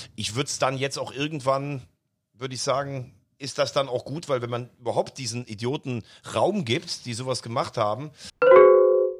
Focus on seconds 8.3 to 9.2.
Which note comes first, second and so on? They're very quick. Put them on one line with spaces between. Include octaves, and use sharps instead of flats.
B4 C5 F#4 G#4